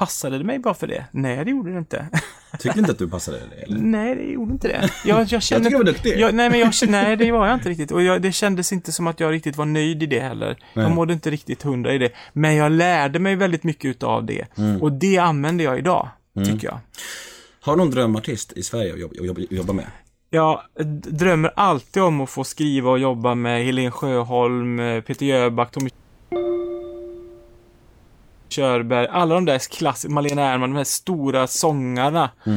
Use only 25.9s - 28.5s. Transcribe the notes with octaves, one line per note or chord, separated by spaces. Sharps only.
F4 D5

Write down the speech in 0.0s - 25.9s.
passade det mig bara för det? Nej, det gjorde det inte. Tycker du inte att du passade det? Eller? Nej, det gjorde inte det. Jag, jag, kände, tycker du var duktig. Jag, nej, men jag, nej, det var jag inte riktigt. Och jag, det kändes inte som att jag riktigt var nöjd i det heller. Jag mådde inte riktigt hundra i det. Men jag lärde mig väldigt mycket utav det. Mm. Och det använder jag idag, tycker jag. Har du någon drömartist i Sverige att jobba, jobba, jobba med? Jag drömmer alltid om att få skriva och jobba med Helen Sjöholm, eh, Peter Jöback, Tommy